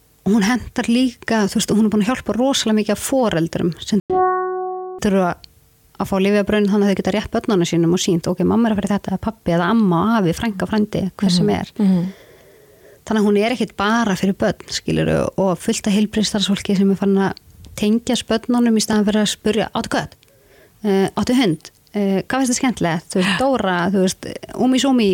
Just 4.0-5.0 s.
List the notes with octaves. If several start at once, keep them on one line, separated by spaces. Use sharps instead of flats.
F#4